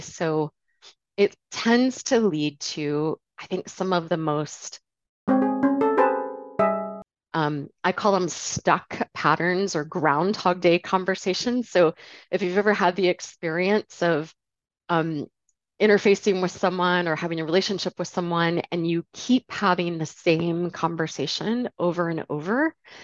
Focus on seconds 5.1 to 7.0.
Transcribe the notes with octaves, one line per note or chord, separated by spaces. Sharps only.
G#3 C4 C#5 G5
G#4
C#4
A4
G4 G#4 B4 C5 A5
G3 G#4 D#5 E5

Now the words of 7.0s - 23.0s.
um, I call them stuck patterns or groundhog day conversations. So if you've ever had the experience of um, interfacing with someone or having a relationship with someone and you keep having the same conversation over and over